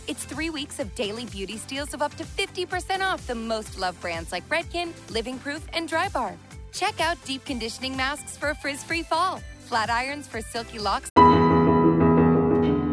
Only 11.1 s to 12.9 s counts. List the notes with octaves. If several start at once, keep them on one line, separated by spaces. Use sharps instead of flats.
E2 B5
E2
E2
E2
E3
E2
E2
E2
E2
D3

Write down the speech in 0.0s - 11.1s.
It's three weeks of daily beauty steals of up to 50% off the most loved brands like Redken, Living Proof, and Drybar. Check out deep conditioning masks for a frizz free fall, flat irons for silky locks